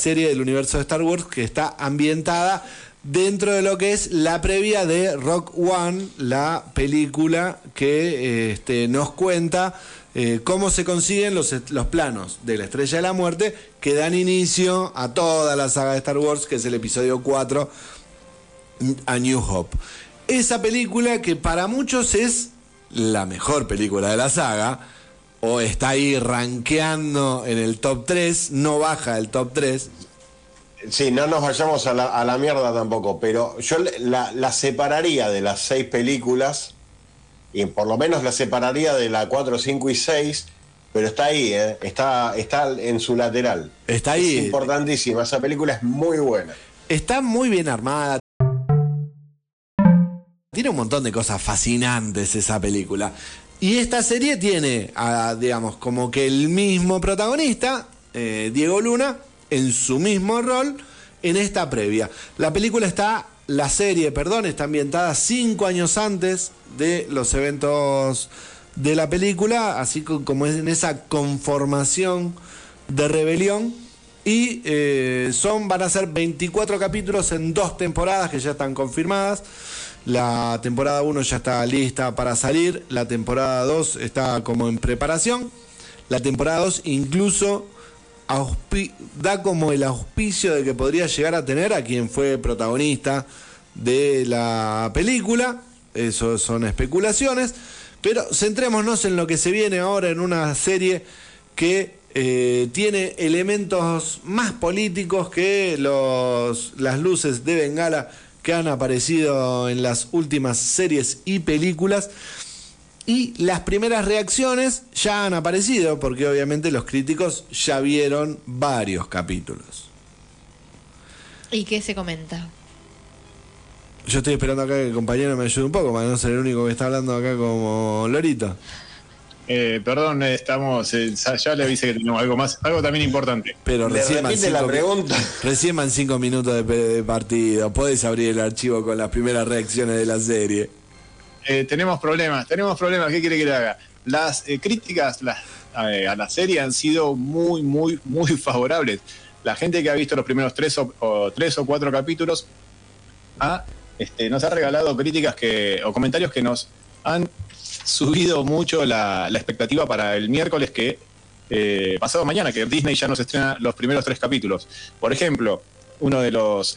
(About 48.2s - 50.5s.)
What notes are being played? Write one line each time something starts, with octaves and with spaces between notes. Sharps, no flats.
C3
D3
G3
F3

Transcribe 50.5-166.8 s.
tiene un montón de cosas fascinantes esa película. Y esta serie tiene, a, digamos, como que el mismo protagonista, eh, Diego Luna, en su mismo rol en esta previa. La película está, la serie, perdón, está ambientada cinco años antes de los eventos de la película, así co- como es en esa conformación de rebelión. Y eh, son, van a ser 24 capítulos en dos temporadas que ya están confirmadas. La temporada 1 ya está lista para salir. La temporada 2 está como en preparación. La temporada 2 incluso da como el auspicio de que podría llegar a tener a quien fue protagonista de la película. Eso son especulaciones. Pero centrémonos en lo que se viene ahora en una serie que eh, tiene elementos más políticos que los, las luces de Bengala que han aparecido en las últimas series y películas. Y las primeras reacciones ya han aparecido, porque obviamente los críticos ya vieron varios capítulos. ¿Y qué se comenta? Yo estoy esperando acá que el compañero me ayude un poco, para no ser el único que está hablando acá como Lorito. Eh, perdón, eh, estamos. eh, ya le avisé que tenemos algo más, algo también importante. Pero recién la cinco, mi- pregunta. recién van cinco minutos de, partido. Podés abrir el archivo con las primeras reacciones de la serie. Eh, tenemos problemas, tenemos problemas. ¿Qué quiere que le haga? Las eh, críticas las- a la serie han sido muy, muy, muy favorables. La gente que ha visto los primeros tres o, o tres o cuatro capítulos ha, este, nos ha regalado críticas que o comentarios que nos han subido mucho la, la expectativa para el miércoles que eh, pasado mañana, que Disney ya nos estrena los primeros tres capítulos. Por ejemplo, uno de los